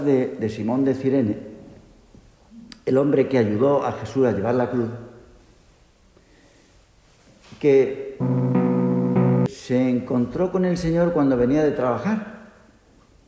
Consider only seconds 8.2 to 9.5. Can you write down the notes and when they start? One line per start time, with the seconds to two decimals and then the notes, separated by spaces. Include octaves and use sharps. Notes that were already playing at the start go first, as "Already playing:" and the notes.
Already playing: C3 F#3 B3
8.55 C3 F#3 B3
9.15 C3 F#3 B3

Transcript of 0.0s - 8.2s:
de, Simón de Cirene, el hombre que ayudó a Jesús a llevar la cruz, que